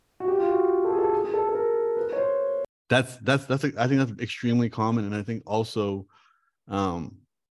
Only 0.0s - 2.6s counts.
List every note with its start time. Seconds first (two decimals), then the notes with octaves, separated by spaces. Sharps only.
0.20 F#4
0.28 G4
0.38 F4
0.49 F#4
0.84 A4
0.93 G#4
0.98 A4
1.13 G#4
1.24 G#4
1.33 A4
1.49 A4
1.55 A#4
1.97 B4
2.12 C#5
2.18 C5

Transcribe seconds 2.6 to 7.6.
that's that's that's I think that's extremely common. And I think also um